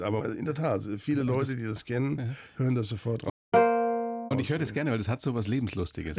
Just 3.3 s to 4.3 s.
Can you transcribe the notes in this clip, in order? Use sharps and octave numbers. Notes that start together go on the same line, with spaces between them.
A#3 C5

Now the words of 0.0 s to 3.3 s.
Aber in der Tat, viele Leute, die das kennen, hören das sofort raus.